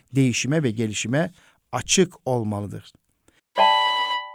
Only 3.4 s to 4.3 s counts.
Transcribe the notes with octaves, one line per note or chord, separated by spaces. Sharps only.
D5 G5 A5 B5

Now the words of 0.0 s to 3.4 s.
değişime ve gelişime açık olmalıdır.